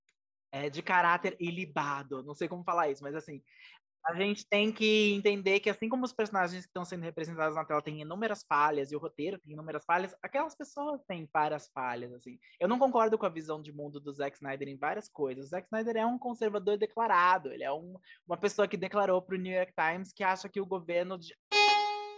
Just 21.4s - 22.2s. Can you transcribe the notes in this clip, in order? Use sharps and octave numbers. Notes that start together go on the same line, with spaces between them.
G#4